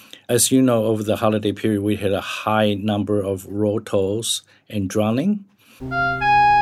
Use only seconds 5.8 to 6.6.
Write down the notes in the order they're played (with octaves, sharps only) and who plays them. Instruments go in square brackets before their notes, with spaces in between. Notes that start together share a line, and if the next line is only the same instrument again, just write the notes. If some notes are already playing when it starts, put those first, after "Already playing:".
Already playing: [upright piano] C3
[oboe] F5
G#5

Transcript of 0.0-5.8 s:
As you know, over the holiday period, we had a high number of road tolls and drowning.